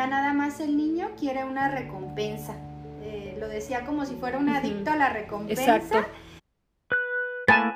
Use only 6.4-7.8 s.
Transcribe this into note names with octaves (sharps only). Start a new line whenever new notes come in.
B4 F#6
A3 A#3 E4 B4 G#5 A5 A6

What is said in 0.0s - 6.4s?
nada más el niño quiere una recompensa. Eh, lo decía como si fuera un adicto a la recompensa.